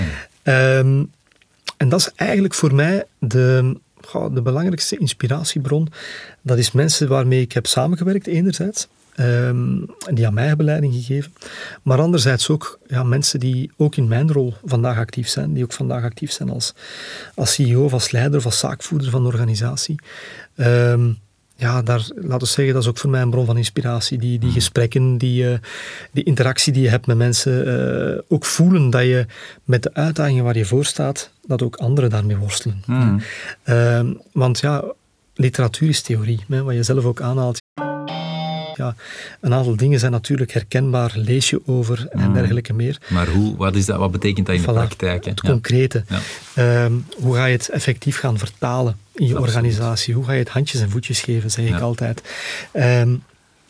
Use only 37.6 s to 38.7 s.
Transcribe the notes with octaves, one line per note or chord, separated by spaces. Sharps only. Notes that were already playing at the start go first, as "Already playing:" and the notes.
D3 C#5 A5 D6
E2 D#5 G5